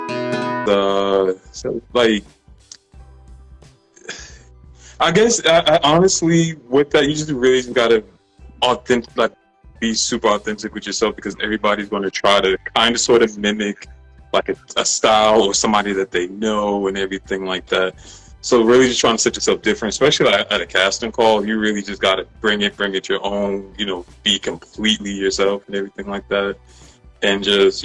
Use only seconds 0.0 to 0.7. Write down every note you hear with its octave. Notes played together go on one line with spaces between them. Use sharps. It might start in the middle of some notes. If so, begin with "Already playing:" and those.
Already playing: B3 E4 G#4 B4
B2
B3 G#4
F#4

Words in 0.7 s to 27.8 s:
Uh, so like, I guess I, I honestly with that you just really just gotta authentic like be super authentic with yourself because everybody's going to try to kind of sort of mimic like a, a style or somebody that they know and everything like that. So really just trying to set yourself different, especially like at a casting call, you really just got to bring it, bring it your own, you know, be completely yourself and everything like that. And just,